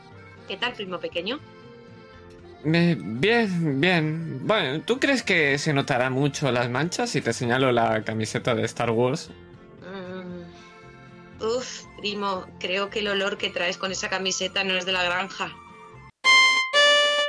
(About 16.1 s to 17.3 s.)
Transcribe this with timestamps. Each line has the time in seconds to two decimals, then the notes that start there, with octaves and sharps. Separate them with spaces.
16.25 C6
16.74 D5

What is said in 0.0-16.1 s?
¿Qué tal, primo pequeño? bien, bien. Bueno, ¿tú crees que se notará mucho las manchas si te señalo la camiseta de Star Wars? Mm. Uf, primo, creo que el olor que traes con esa camiseta no es de la granja.